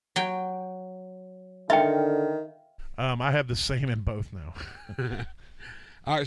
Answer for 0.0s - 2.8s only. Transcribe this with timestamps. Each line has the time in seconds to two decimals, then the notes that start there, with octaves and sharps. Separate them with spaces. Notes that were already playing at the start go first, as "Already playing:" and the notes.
0.16 F#3 G5
1.70 D3 D#3 F4 E5 G5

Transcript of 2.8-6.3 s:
But um, I have the same in both now. All right.